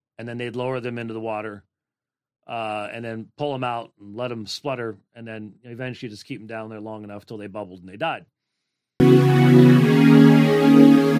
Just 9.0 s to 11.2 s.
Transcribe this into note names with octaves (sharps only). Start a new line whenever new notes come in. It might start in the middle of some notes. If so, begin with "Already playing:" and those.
Already playing: C#3 E3 B3 F#4
D#3 A#3 C#4 G#4